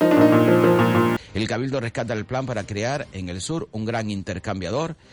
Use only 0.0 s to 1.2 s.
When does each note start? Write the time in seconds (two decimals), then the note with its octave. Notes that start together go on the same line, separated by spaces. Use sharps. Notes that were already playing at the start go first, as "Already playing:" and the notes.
0.01 F3 D#4
0.11 D4
0.17 A#2 D#4
0.32 A#2
0.48 F3
0.64 F3
0.79 A#2
0.95 A#2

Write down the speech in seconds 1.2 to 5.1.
El Cabildo rescata el plan para crear en el sur un gran intercambiador